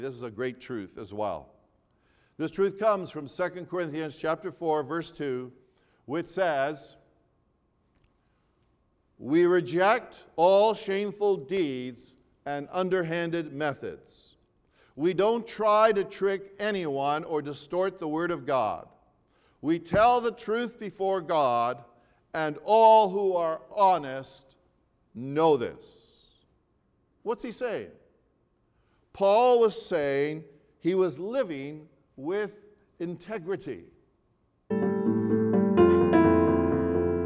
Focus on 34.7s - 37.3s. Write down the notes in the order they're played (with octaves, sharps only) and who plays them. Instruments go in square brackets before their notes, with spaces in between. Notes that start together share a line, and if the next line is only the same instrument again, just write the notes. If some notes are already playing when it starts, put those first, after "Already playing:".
Already playing: [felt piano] A2 G3 A4
G3
A2
A2
G3
F2 F4
F2
E4
F2
F2
F2
F2